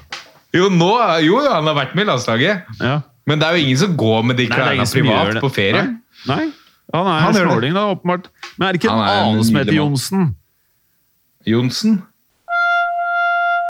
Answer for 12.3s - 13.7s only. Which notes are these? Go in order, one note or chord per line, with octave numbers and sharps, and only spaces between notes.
F5
F5